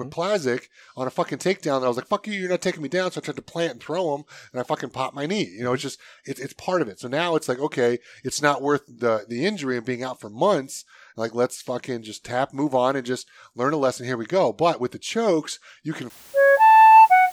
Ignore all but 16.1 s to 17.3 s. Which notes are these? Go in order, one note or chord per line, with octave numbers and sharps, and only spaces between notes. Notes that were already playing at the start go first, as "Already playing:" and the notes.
C#5
A5
F#5